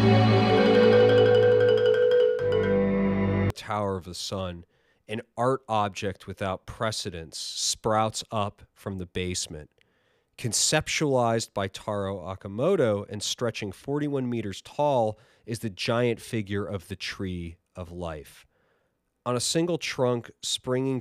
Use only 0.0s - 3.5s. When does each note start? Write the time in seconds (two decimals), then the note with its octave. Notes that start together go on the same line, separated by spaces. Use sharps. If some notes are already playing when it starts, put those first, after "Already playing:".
Already playing: A1 A2 G3 C#4 F#4
0.50 A4
0.57 B4
0.66 A4
0.75 B4
0.83 A4
0.93 B4
1.00 A4
1.09 B4
1.18 A4
1.26 B4
1.35 A4
1.43 B4
1.52 A4
1.60 B4
1.69 A4
1.78 B4
1.86 A4
1.94 B4
2.02 A4
2.11 B4
2.20 A4
2.39 G1 G2 E3 B4
2.52 A4
2.63 B4